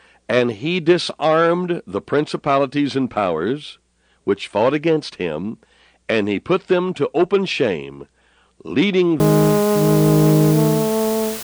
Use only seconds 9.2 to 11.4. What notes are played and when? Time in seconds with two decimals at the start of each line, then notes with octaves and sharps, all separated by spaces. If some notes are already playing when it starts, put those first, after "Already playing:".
Already playing: D#3 G#3
9.76 D#3
10.53 A3